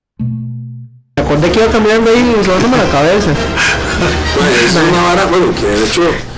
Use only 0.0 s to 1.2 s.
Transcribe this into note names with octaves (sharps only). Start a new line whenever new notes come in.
B2 A3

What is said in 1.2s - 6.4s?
acordé que iba caminando ahí y sobándome la cabeza. Mae, es una vara, bueno, que de hecho